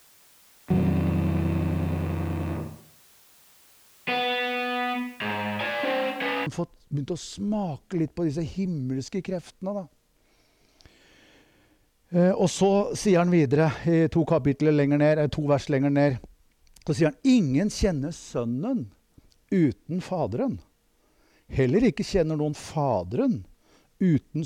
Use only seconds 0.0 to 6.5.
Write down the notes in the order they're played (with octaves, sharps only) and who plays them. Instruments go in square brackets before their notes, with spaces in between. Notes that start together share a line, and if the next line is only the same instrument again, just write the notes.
[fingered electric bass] F2 A#2 D#3 F#3
[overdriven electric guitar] B3
G#2
D5 G#5
C#4 C5
C#4 B4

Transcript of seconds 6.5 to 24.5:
de fått begynt å smake litt på disse himmelske kreftene. da. Eh, og så sier han videre, to ned, to vers lenger ned, så sier han ingen kjenner Sønnen uten Faderen. Heller ikke kjenner noen Faderen uten